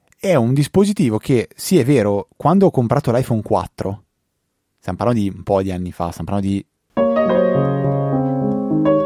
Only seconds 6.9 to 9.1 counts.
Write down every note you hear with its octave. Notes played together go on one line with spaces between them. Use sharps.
A#3 C#5
D#5
F#3 C5
C#5
C#3
C#3
C4
G#3
D#3
C#5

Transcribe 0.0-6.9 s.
è un dispositivo che, sì, è vero, quando ho comprato l'iPhone 4, stiamo parlando di un po' di anni fa, stiamo parlando di